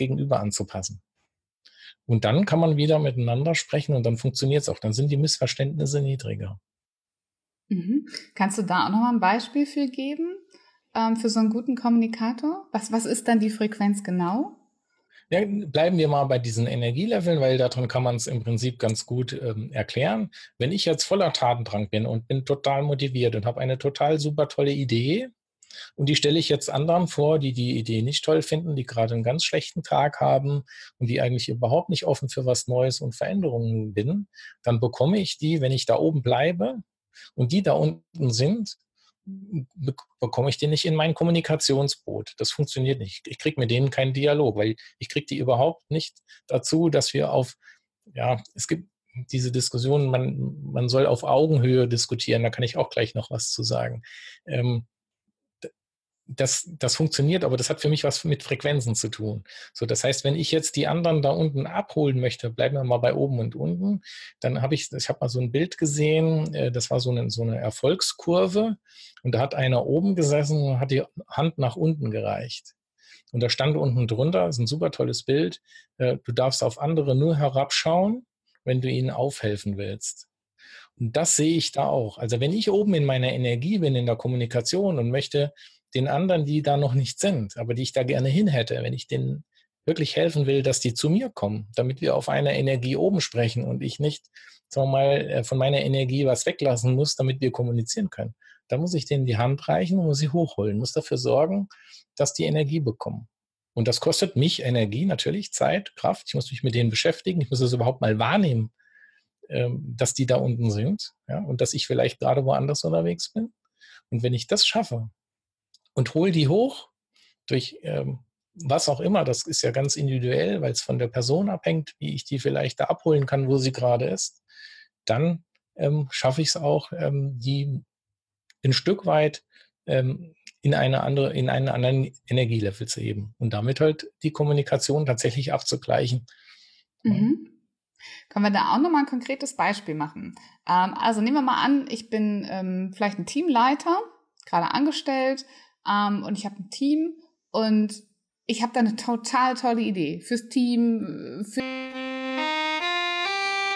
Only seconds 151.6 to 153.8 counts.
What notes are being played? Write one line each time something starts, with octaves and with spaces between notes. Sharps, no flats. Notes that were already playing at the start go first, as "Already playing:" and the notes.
Already playing: C4
C4
D#4
F4
G4